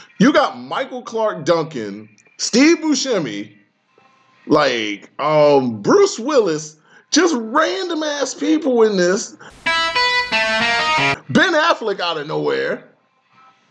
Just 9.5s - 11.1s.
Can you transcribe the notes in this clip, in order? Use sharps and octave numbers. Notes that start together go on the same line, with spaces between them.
E4
B4
A3
A#3
D#4
C#3